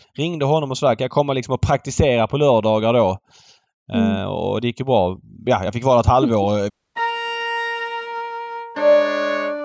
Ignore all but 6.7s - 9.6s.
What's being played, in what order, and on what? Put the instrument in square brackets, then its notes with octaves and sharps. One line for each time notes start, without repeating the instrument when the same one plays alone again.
[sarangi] A#4 [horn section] A#5
[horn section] G#3 C#5 [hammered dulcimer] D4 [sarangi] D5